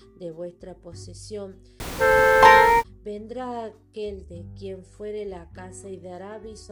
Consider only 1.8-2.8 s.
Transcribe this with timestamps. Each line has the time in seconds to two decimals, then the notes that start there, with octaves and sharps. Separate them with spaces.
2.01 A4 C5
2.43 A#4 A5 C6